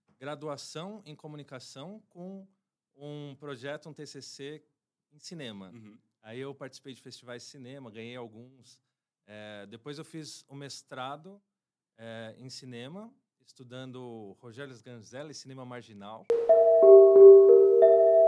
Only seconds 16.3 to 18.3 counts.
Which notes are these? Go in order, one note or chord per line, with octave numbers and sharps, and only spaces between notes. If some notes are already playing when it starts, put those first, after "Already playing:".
Already playing: A#4
E5
G4
G4
A#4
E5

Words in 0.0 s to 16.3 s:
graduação em comunicação com um projeto, um TCC em cinema. Uhum. Aí eu participei de festivais de cinema, ganhei alguns. É, depois eu fiz o mestrado é, em cinema estudando Rogério Ganzelli, cinema marginal.